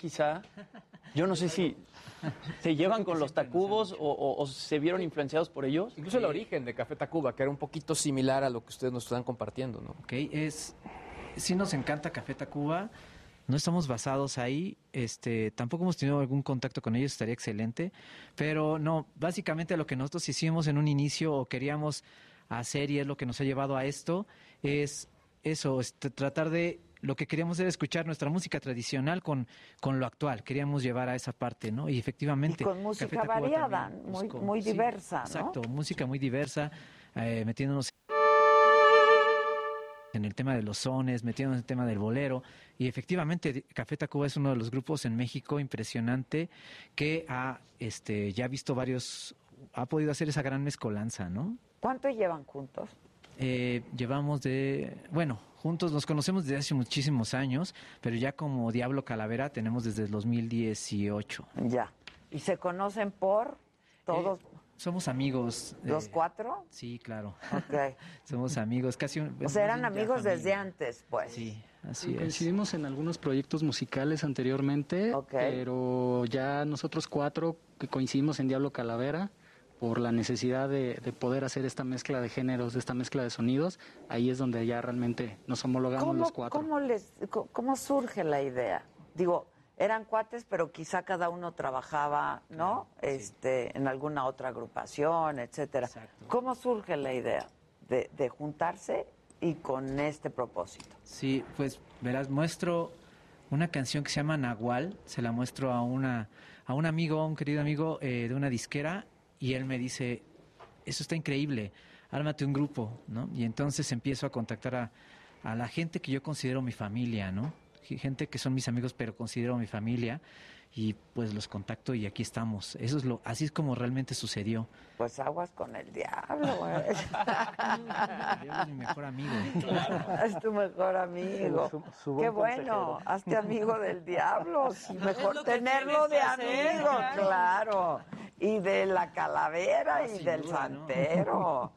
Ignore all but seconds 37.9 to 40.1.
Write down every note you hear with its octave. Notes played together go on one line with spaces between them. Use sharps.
A4 D5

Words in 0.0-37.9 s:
quizá. Yo no sé si se llevan con los Tacubos o, o- o se vieron influenciados por ellos. Incluso el origen de Café Tacuba, que era un poquito similar a lo que ustedes nos están compartiendo, ¿no? Ok, es. Sí nos encanta Café Tacuba. No estamos basados ahí. Este, tampoco hemos tenido algún contacto con ellos, estaría excelente. Pero no, básicamente lo que nosotros hicimos en un inicio o queríamos hacer y es lo que nos ha llevado a esto es eso, este, tratar de lo que queríamos era escuchar nuestra música tradicional con, con lo actual. Queríamos llevar a esa parte, ¿no? Y efectivamente. Y con música variada, también muy, muy sí, diversa, ¿no? Exacto, música muy diversa, eh, metiéndonos